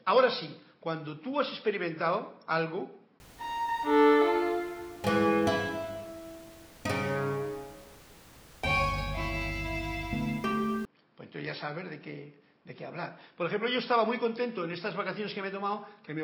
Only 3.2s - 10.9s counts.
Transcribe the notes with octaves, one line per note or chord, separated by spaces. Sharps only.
A#5
D4 A4
F4
E3 G#3
E4
C#3 D#4
G1 D#2 C#5 G5 G#5
E4 F5
D3 A3 B3
A3 G4